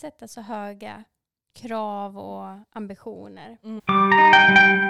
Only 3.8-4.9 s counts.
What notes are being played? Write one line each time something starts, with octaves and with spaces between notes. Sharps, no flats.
G3 D6
A#5
D#4
G5
G3
G5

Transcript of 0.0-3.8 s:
sätta så höga krav och ambitioner Mm.